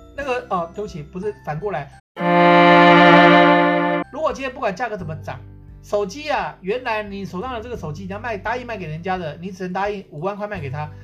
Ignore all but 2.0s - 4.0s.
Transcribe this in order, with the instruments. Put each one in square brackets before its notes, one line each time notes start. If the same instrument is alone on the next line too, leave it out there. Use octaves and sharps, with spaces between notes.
[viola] F3 D4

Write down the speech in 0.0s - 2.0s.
那个哦，对不起，不是反过来。